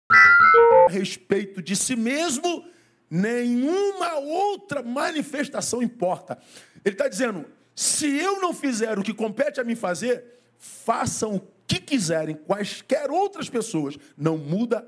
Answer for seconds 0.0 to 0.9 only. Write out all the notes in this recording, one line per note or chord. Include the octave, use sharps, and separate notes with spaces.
E6 F6 G6 A6 B6
F6
E6 F#6 C7
A#4 A#5
C5 A5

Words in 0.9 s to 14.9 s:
respeito de si mesmo, Nenhuma outra manifestação importa. Ele está dizendo: se eu não fizer o que compete a mim fazer, façam o que quiserem, quaisquer outras pessoas, não muda